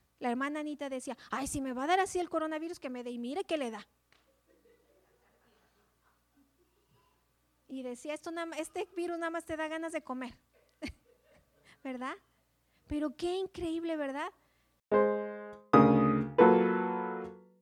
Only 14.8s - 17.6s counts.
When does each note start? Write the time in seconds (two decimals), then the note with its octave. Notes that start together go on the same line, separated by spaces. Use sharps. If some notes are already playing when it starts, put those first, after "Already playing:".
14.92 G#3 C5
15.73 D2 C#3 A#4 D#6
16.38 F#3 A#3 F4 A4 B4